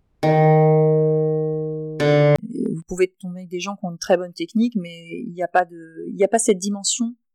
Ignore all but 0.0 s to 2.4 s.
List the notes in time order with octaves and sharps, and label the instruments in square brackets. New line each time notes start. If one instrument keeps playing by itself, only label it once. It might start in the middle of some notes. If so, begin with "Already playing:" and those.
[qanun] D#3
D3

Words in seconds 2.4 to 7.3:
Vous pouvez tomber avec des gens qui ont une très bonne technique, mais il n'y a pas de, il n'y a pas cette dimension